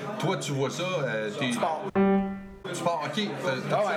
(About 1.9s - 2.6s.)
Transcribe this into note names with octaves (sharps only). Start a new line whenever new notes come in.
G3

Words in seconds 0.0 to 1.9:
Toi, tu vois ça, euh, t'es- Tu pars.